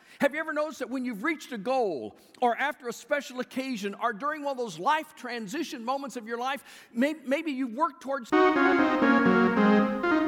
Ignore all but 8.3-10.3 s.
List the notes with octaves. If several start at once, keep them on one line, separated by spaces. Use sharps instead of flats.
D#4 F#4
C#4 F4
F#4
F4
C4 D#4
A#3 C#4
F#3 A#3
G#3 C4
F4
D#4